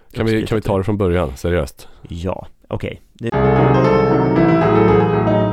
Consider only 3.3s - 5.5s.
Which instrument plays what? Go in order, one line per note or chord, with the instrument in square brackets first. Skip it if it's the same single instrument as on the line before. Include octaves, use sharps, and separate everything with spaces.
[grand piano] C2 G#4
A4
C3 D#3 F#3 G#4
C5
C2 A4
C3 D#3 F#3
A1 E4
E4
A2 F#3 G#4
A4
A1 G#4
G#4
A2 F#3
D#4